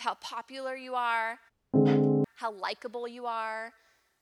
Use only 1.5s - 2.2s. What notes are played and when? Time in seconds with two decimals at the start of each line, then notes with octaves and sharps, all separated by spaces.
1.74 D3 G#3 C4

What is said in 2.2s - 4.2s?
how likable you are,